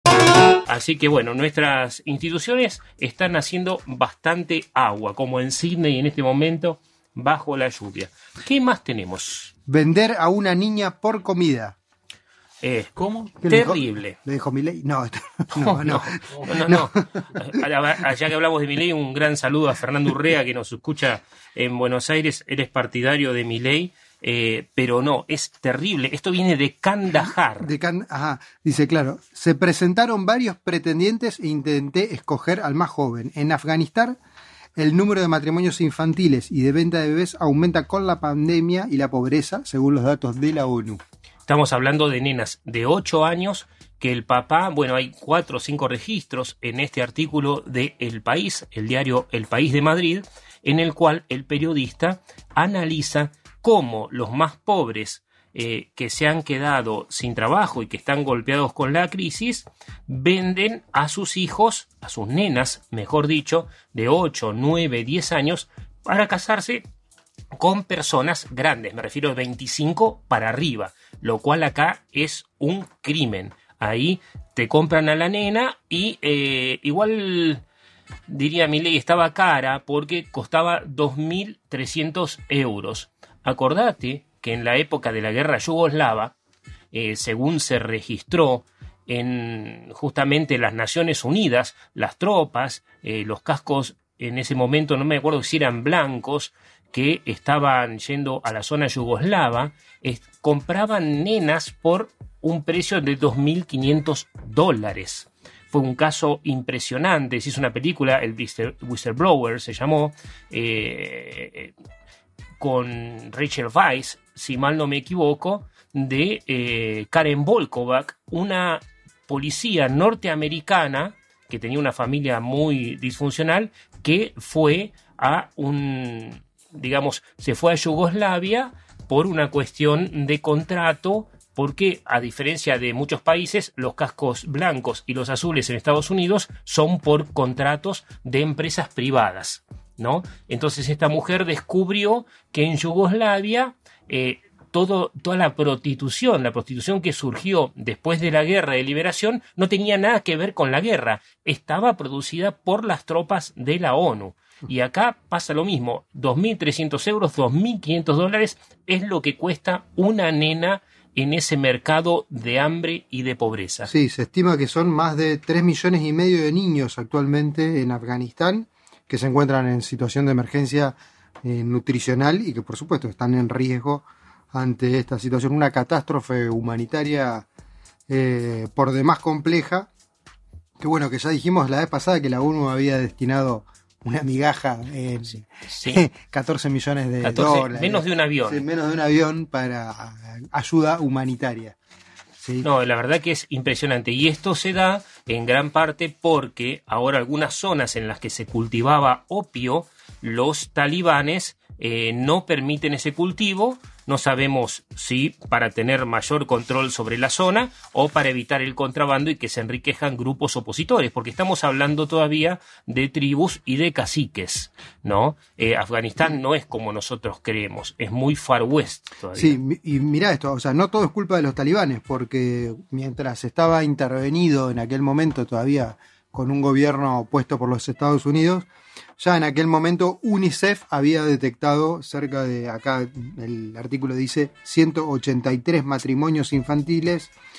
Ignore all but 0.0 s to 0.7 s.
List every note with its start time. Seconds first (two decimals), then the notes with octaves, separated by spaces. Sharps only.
0.06 F4
0.10 A#2 F#4
0.20 E4
0.27 F4
0.34 F#3 A3 F#4